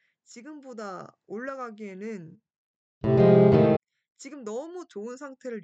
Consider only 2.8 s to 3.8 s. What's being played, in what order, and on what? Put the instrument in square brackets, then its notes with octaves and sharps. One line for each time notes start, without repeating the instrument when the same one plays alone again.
[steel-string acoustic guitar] A2 [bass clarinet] C3
[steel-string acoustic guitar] F3 G#3
A2 D#3 A3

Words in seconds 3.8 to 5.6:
지금 너무 좋은 상태를